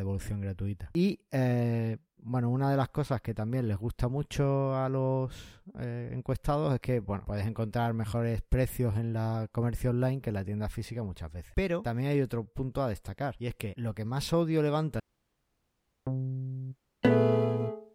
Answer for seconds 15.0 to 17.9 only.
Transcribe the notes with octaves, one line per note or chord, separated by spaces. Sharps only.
C3
A#2 A3 B3 G#4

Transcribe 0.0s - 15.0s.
devolución gratuita. Y eh, bueno, una de las cosas que también les gusta mucho a los eh, encuestados es que, bueno, puedes encontrar mejores precios en la comercio online que en la tienda física muchas veces. Pero también hay otro punto a destacar y es que lo que más odio levanta